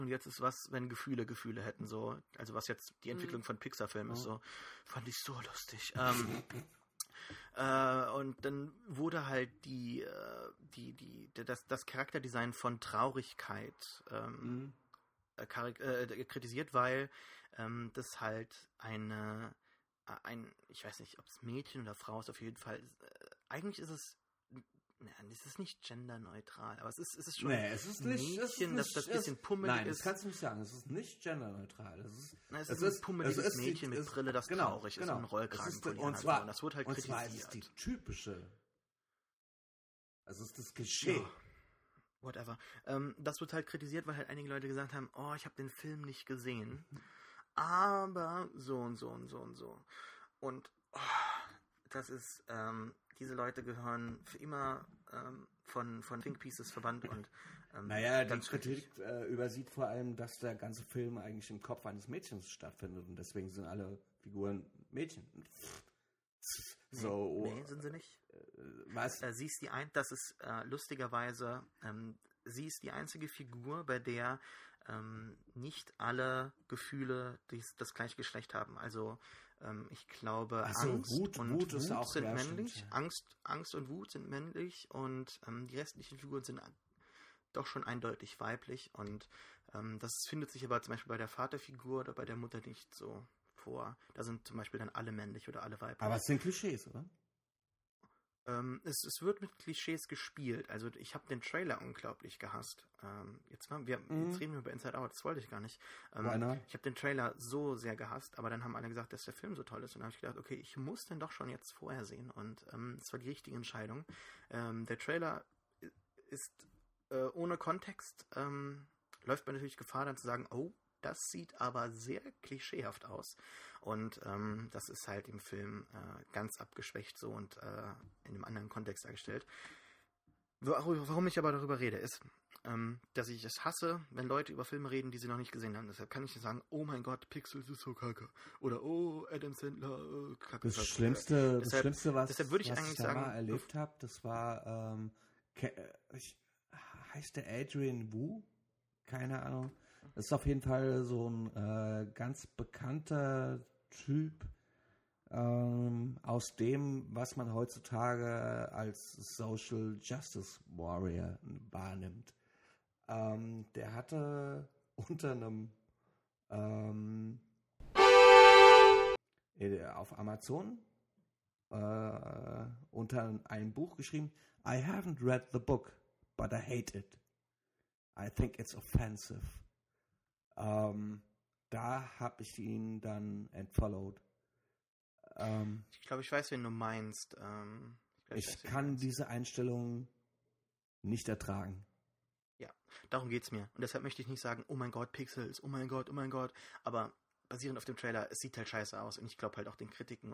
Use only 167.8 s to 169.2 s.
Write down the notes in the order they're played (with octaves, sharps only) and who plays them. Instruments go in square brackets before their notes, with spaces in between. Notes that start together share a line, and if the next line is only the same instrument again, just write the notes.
[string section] G4 A4 B4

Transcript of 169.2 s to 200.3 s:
äh, auf Amazon äh, unter ein Buch geschrieben, I haven't read the book, but I hate it. I think it's offensive. Ähm, da habe ich ihn dann entfollowed. Ähm, Ich glaube, ich weiß, wen du meinst. Ähm, glaub, ich weiß, wen du kann meinst. diese Einstellung nicht ertragen. Ja, darum geht's mir. Und deshalb möchte ich nicht sagen, oh mein Gott, Pixels, oh mein Gott, oh mein Gott. Aber basierend auf dem Trailer, es sieht halt scheiße aus. Und ich glaube halt auch den Kritiken.